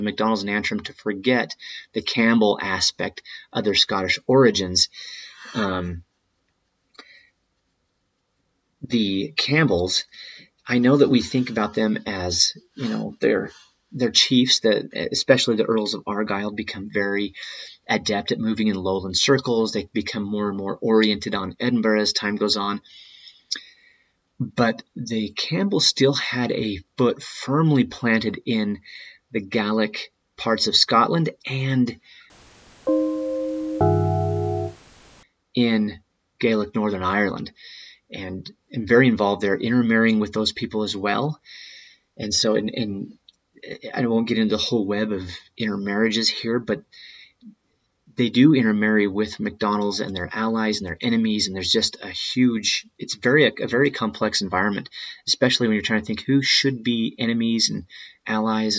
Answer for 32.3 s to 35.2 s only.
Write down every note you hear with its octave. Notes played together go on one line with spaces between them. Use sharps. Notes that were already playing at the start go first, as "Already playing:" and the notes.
D#4 C5
G2 D#3 F4 G#4 E5 F#5